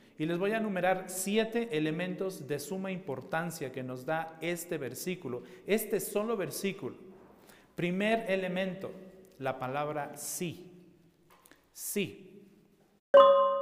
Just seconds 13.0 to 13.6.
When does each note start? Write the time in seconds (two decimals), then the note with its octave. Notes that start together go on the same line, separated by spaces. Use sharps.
13.14 C#5
13.17 C6
13.20 D#6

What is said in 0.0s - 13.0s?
y les voy a enumerar siete elementos de suma importancia que nos da este versículo, este solo versículo. Primer elemento, la palabra sí. Sí.